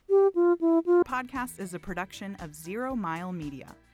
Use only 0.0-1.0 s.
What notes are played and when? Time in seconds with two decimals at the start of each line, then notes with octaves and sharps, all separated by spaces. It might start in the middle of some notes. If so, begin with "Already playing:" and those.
0.10 G4
0.35 F4
0.61 E4
0.86 F4